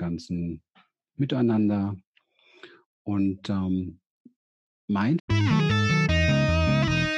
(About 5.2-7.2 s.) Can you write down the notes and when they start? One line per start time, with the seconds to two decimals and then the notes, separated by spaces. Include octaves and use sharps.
5.30 G#2 E4
5.40 D#4
5.50 D#3 F#3 A3
5.60 G#4
5.69 G#2 A4
5.89 D#3 F#3
6.09 E2 D#4
6.28 C#3 G#3 B3
6.48 E2
6.67 C#3 G#3 B3
6.82 E4
6.87 E1 D#4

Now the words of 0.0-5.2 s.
ganzen miteinander. Und ähm, mein